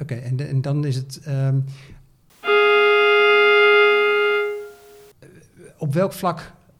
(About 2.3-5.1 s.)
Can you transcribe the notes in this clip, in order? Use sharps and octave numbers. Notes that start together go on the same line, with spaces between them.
G#4 F5